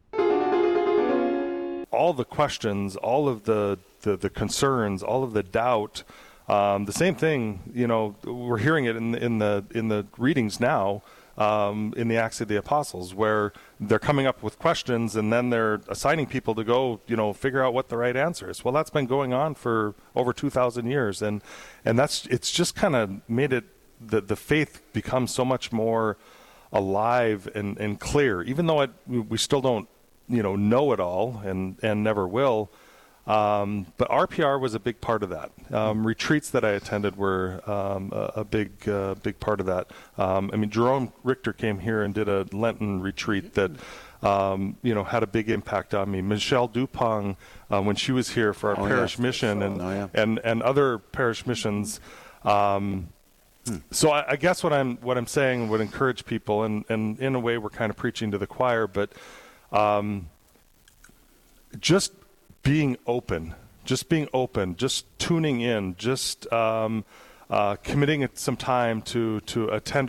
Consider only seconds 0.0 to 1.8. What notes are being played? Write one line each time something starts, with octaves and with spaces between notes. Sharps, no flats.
A4
F4 G#4
D4 F#4
D4 F#4
F4 G#4
F4 G#4
F4 G#4
F4 G#4
B3 D4
C#4 F4